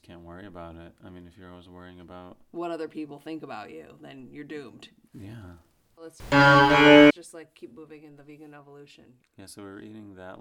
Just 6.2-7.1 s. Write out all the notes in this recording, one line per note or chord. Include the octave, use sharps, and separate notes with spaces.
C#3
D3